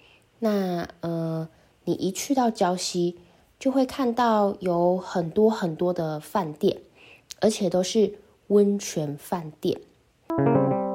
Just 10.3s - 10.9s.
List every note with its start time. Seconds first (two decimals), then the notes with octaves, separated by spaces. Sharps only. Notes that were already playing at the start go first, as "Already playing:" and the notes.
Already playing: E4
10.38 C#3
10.46 A#3
10.55 G3 C4
10.71 G3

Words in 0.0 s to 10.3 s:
那呃，你一去到礁溪，就会看到有很多很多的饭店。而且都是温泉饭店，